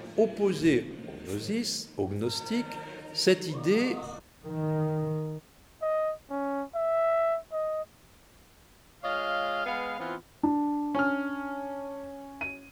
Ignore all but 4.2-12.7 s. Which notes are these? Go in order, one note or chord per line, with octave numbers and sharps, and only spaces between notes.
D#3
D#5
C#4
E5
D#5
G#3 F4 C#5 D#5 F5
G#3 B3 B4 F5
E3 B3 C4 F4
D4
C#4 F6
D#7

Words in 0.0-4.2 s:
opposer au gnosis, au gnostique, cette idée